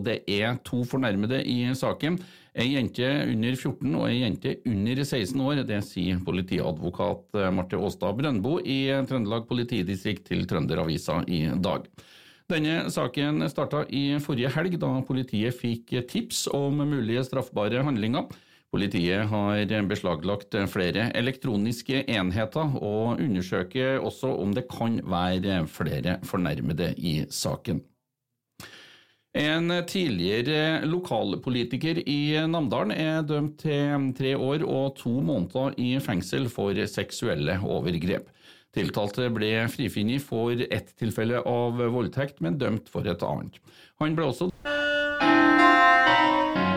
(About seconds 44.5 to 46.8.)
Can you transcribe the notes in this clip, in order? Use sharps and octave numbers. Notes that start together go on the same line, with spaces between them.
D4
C4 D4 E4 G#5
F4
D#4 C#5 B5
F#2 C#4 F4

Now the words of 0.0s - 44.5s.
det er to fornærmede i saken. Ei jente under 14 og ei jente under 16 år. Det sier politiadvokat Marte Aastad Brøndbo i Trøndelag politidistrikt til Trønderavisa i dag. Denne saken starta i forrige helg, da politiet fikk tips om mulige straffbare handlinger. Politiet har beslaglagt flere elektroniske enheter, og undersøker også om det kan være flere fornærmede i saken. En tidligere lokalpolitiker i Namdalen er dømt til tre år og to måneder i fengsel for seksuelle overgrep. Tiltalte ble frifunnet for ett tilfelle av voldtekt, men dømt for et annet. Han ble også